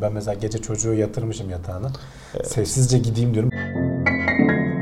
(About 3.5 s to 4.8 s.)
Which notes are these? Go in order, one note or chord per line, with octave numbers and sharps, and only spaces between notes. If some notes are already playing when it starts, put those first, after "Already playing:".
Already playing: F#1 A6 B6
F2 C3
F1 B6 C#7
A#6 C7
F2 D3 F#3 A3
G#6 A#6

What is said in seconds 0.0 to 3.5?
Ben mesela gece çocuğu yatırmışım yatağına. Sessizce gideyim diyorum.